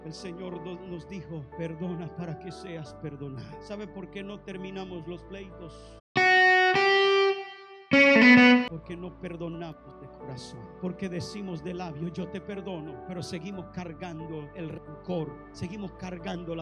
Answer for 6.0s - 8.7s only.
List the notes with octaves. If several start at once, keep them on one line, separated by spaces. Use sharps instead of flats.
F#4
G4
C#4
A3
B3
B3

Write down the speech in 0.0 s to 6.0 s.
El Señor nos dijo, perdona para que seas perdonado. ¿Sabe por qué no terminamos los pleitos?